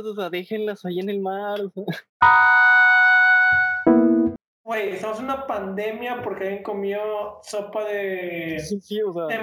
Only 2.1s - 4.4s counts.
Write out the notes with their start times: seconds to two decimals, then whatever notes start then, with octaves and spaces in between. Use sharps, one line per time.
2.22 F#5 A#5 B5 D#6
3.87 A#3 B3 E4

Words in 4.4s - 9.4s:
Güey, estamos en una pandemia porque alguien comió sopa de, sí, sí, o de sea,